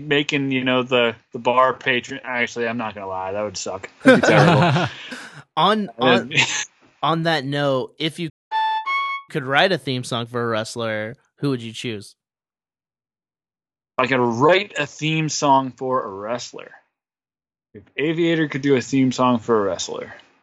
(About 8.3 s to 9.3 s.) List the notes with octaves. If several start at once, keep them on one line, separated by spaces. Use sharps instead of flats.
A5
C#6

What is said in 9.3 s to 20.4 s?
could write a theme song for a wrestler, who would you choose? I could write a theme song for a wrestler. If Aviator could do a theme song for a wrestler,